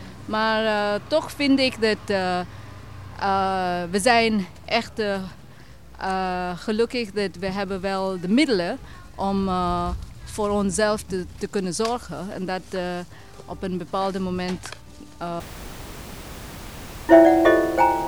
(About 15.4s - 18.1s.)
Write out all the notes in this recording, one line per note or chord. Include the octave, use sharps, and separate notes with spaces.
E4 F4 C5 C#5 E5 G5
D5 F#5
F4 G4 A4 C5 D#5
C5 G5 G#5 A#5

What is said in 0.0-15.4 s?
Maar uh, toch vind ik dat uh, we zijn echt gelukkig dat we hebben wel de middelen om voor onszelf te, te, kunnen zorgen. En dat op een bepaald moment